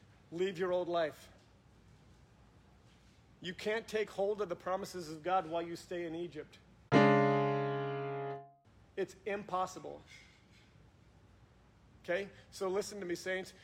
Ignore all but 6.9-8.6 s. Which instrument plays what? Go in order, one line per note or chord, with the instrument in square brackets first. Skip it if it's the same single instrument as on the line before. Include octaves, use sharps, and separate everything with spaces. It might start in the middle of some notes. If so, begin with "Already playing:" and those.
[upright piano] C#3 G#3 D4